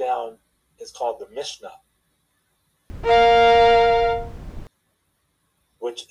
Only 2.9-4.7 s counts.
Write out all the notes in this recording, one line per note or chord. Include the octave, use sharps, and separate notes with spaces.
A#4 F5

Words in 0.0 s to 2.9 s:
down is called the Mishnah,